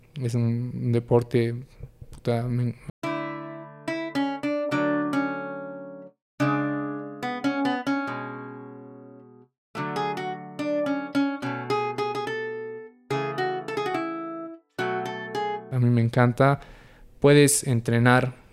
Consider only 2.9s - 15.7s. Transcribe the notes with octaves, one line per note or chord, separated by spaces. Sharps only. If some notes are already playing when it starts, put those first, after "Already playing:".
D3 A3 E4
E4
C#4
D4
D3 F#3 A3 D4
C#4
C#3 G#3 D4
B3
C#4
B3
C#4
B2 G#3
D3 F#3 A3
G#4
F#4
D4
C#4
C#4
B2 A3 C#4
G#4
G#4
G#4
A4
C#3 E3 A3 G#4
F#4
A4
G#4
F#4
E4
B2 F#3 A3 F#4
A4
G#4